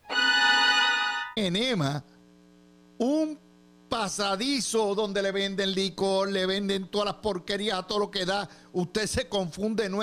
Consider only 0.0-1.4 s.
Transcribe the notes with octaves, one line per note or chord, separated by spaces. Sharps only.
G#5 A#5 B5 D#6 F#6 A6